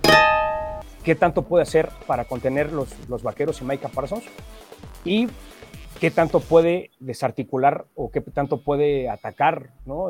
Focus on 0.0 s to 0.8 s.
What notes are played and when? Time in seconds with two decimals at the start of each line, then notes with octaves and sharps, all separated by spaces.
0.04 G#5
0.08 D#5
0.12 A5